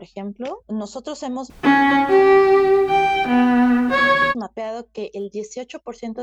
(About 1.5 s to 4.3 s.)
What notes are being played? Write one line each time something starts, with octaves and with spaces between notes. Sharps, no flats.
C#4
G4
G5
B3
C#5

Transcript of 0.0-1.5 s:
ejemplo, nosotros hemos